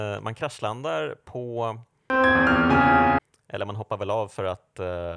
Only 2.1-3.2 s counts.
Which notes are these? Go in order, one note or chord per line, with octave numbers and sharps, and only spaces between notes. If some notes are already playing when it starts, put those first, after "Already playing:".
Already playing: C4 G6
G#6
E2
F6
C#3 G#5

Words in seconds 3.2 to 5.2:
eller man hoppar väl av för att eh,